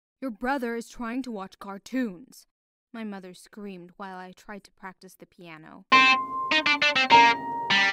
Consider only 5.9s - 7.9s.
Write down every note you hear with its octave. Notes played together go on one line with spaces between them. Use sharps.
C4 C6
D#4
D4
D4
C4
A#3 A#5
G3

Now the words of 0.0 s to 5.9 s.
Your brother is trying to watch cartoons. My mother screamed while I tried to practice the piano.